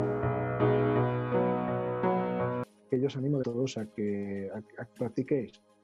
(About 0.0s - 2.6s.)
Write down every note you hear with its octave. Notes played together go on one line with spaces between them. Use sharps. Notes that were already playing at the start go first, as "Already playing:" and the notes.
Already playing: B1 B2 G#3 D#4
B1
B2 G#3 D#4
B2
F#3 B3
B2
F#3 B3
B2